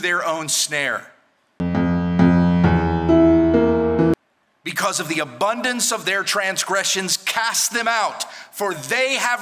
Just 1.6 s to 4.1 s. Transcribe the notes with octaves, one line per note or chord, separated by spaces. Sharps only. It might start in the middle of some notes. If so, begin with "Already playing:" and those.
Already playing: F2
F2
F2
E2
E4
A#3
E3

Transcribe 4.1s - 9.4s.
Because of the abundance of their transgressions, cast them out, for they have